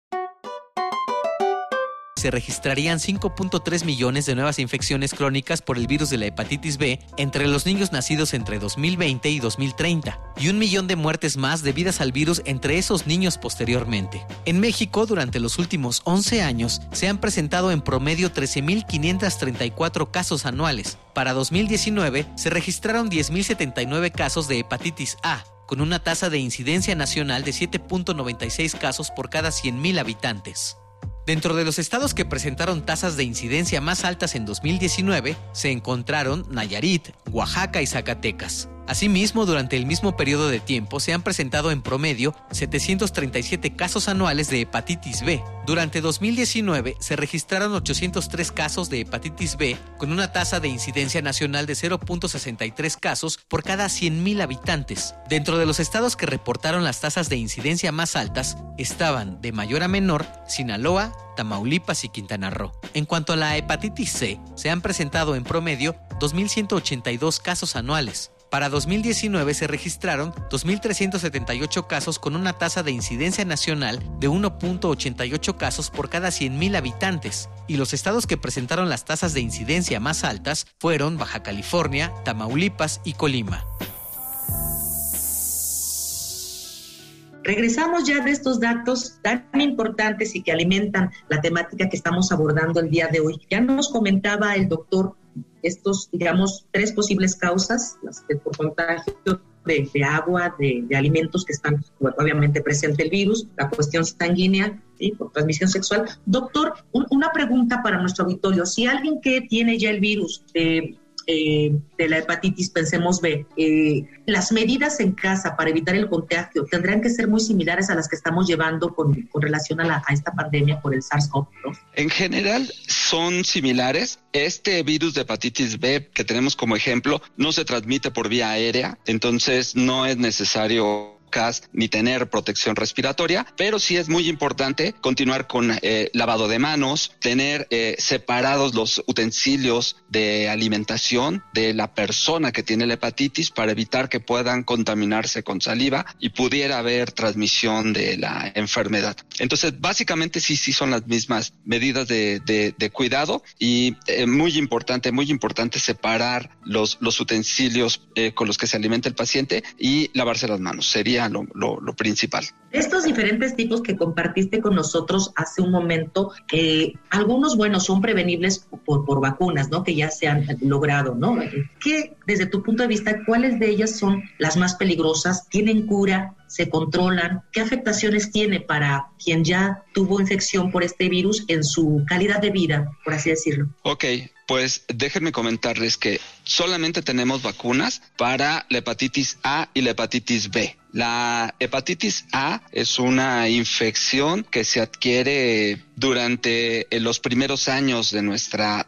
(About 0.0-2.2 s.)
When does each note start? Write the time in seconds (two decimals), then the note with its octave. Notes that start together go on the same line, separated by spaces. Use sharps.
0.12 F#4
0.44 B4 D5
0.77 F#4 C6
0.92 C6
1.08 B4 D5 B5
1.24 E5
1.40 G4 F#5
1.72 C5 D6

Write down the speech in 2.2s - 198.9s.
se registrarían 5.3 millones de nuevas infecciones crónicas por el virus de la hepatitis B entre los niños nacidos entre 2020 y 2030, y un millón de muertes más debidas al virus entre esos niños posteriormente. En México, durante los últimos 11 años, se han presentado en promedio 13.534 casos anuales. Para 2019, se registraron 10.079 casos de hepatitis A, con una tasa de incidencia nacional de 7.96 casos por cada 100.000 habitantes. Dentro de los estados que presentaron tasas de incidencia más altas en 2019 se encontraron Nayarit, Oaxaca y Zacatecas. Asimismo, durante el mismo periodo de tiempo se han presentado en promedio 737 casos anuales de hepatitis B. Durante 2019 se registraron 803 casos de hepatitis B con una tasa de incidencia nacional de 0.63 casos por cada 100.000 habitantes. Dentro de los estados que reportaron las tasas de incidencia más altas estaban, de mayor a menor, Sinaloa, Tamaulipas y Quintana Roo. En cuanto a la hepatitis C, se han presentado en promedio 2.182 casos anuales. Para 2019 se registraron 2.378 casos con una tasa de incidencia nacional de 1.88 casos por cada 100.000 habitantes, y los estados que presentaron las tasas de incidencia más altas fueron Baja California, Tamaulipas y Colima. Regresamos ya de estos datos tan importantes y que alimentan la temática que estamos abordando el día de hoy. Ya nos comentaba el doctor estos, digamos, tres posibles causas, las de, por contagio de, agua, de, alimentos que están obviamente presente el virus, la cuestión sanguínea y por transmisión sexual. Doctor, una pregunta para nuestro auditorio. Si alguien que tiene ya el virus de eh, de la hepatitis, pensemos B, eh, las medidas en casa para evitar el contagio tendrán que ser muy similares a las que estamos llevando con, relación a, esta pandemia por el SARS-CoV. 2 En general son similares. Este virus de hepatitis B que tenemos como ejemplo no se transmite por vía aérea, entonces no es necesario ni tener protección respiratoria, pero sí es muy importante continuar con eh, lavado de manos, tener eh, separados los utensilios de alimentación de la persona que tiene la hepatitis para evitar que puedan contaminarse con saliva y pudiera haber transmisión de la enfermedad. Entonces, básicamente sí, sí son las mismas medidas de, cuidado y eh, muy importante, muy importante separar los, los utensilios con los que se alimenta el paciente y lavarse las manos. Sería lo, principal. Estos diferentes tipos que compartiste con nosotros hace un momento, algunos, bueno, son prevenibles por, por, vacunas, ¿no? Que ya se han logrado, ¿no? ¿Qué, desde tu punto de vista, cuáles de ellas son las más peligrosas? ¿Tienen cura? se controlan, qué afectaciones tiene para quien ya tuvo infección por este virus en su calidad de vida, por así decirlo. Ok, pues déjenme comentarles que solamente tenemos vacunas para la hepatitis A y la hepatitis B. La hepatitis A es una infección que se adquiere durante los primeros años de nuestra,